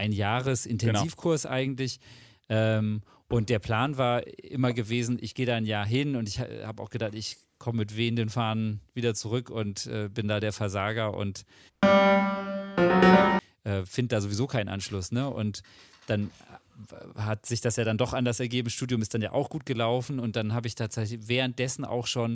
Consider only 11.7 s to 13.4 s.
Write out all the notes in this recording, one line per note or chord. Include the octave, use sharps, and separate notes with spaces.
G3
F3
F#3
F#3
G3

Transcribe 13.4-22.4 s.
äh, finde da sowieso keinen Anschluss. Ne? Und dann hat sich das ja dann doch anders ergeben. Studium ist dann ja auch gut gelaufen und dann habe ich tatsächlich währenddessen auch schon